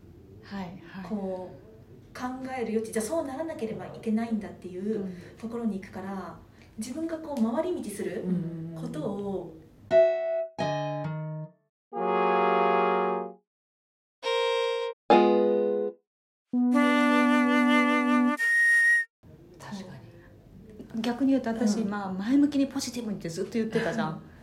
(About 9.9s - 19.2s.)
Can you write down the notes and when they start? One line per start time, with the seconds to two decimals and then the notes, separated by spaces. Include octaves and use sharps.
9.91 F#4 E5
10.58 D3 D#5 G#5
11.04 D#3
11.95 F#3 A#3 F4 G4 G#4
14.23 A#4 C5
15.10 G#3 B3 F4 G#5
16.53 B3
16.73 D4
18.38 A#6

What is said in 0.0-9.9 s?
はいはい。こう考える余地じゃあそうならなければいけないんだっていううん。ところに行くから自分がこう回り道することを